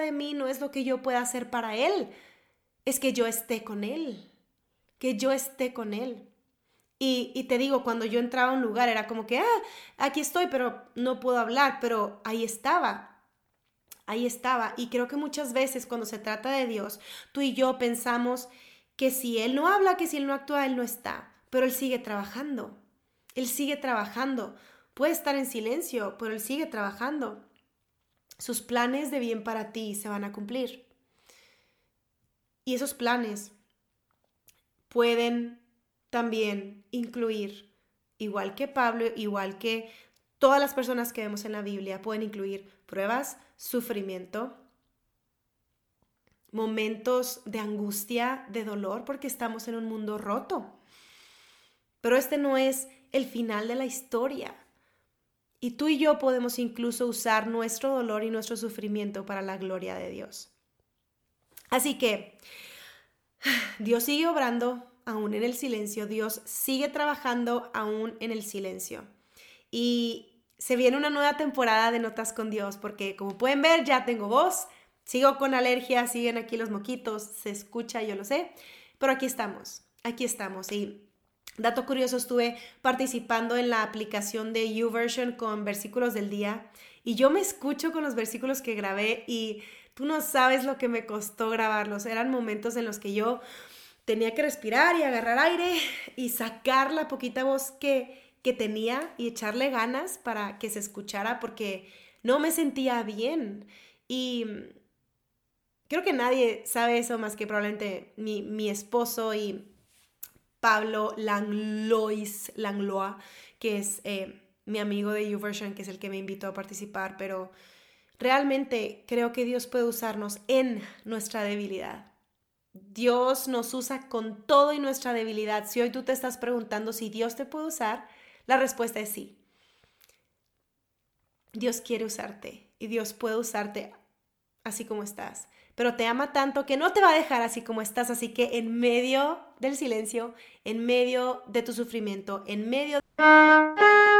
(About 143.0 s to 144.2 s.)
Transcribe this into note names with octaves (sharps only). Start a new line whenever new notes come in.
D#4
G#4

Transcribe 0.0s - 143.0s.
de mí no es lo que yo pueda hacer para Él, es que yo esté con Él, que yo esté con Él. Y, y, te digo, cuando yo entraba a un lugar era como que, ah, aquí estoy, pero no puedo hablar, pero ahí estaba ahí estaba. Y creo que muchas veces cuando se trata de Dios, tú y yo pensamos que si Él no habla, que si Él no actúa, Él no está. Pero Él sigue trabajando. Él sigue trabajando. Puede estar en silencio, pero Él sigue trabajando. Sus planes de bien para ti se van a cumplir. Y esos planes pueden también incluir, igual que Pablo, igual que todas las personas que vemos en la Biblia, pueden incluir pruebas, sufrimiento, momentos de angustia, de dolor, porque estamos en un mundo roto. Pero este no es el final de la historia. Y tú y yo podemos incluso usar nuestro dolor y nuestro sufrimiento para la gloria de Dios. Así que Dios sigue obrando aún en el silencio, Dios sigue trabajando aún en el silencio. Y se viene una nueva temporada de Notas con Dios, porque como pueden ver, ya tengo voz, sigo con alergia, siguen aquí los moquitos, se escucha, yo lo sé, pero aquí estamos, aquí estamos. Y dato curioso, estuve participando en la aplicación de YouVersion con versículos del día y yo me escucho con los versículos que grabé y tú no sabes lo que me costó grabarlos. Eran momentos en los que yo tenía que respirar y agarrar aire y sacar la poquita voz que que tenía y echarle ganas para que se escuchara porque no me sentía bien. Y creo que nadie sabe eso más que probablemente mi, esposo y Pablo Langlois, Langlois, que es eh, mi amigo de YouVersion, que es el que me invitó a participar, pero realmente creo que Dios puede usarnos en nuestra debilidad. Dios nos usa con todo y nuestra debilidad. Si hoy tú te estás preguntando si Dios te puede usar, la respuesta es sí. Dios quiere usarte y Dios puede usarte así como estás, pero te ama tanto que no te va a dejar así como estás, así que en medio del silencio, en medio de tu sufrimiento, en medio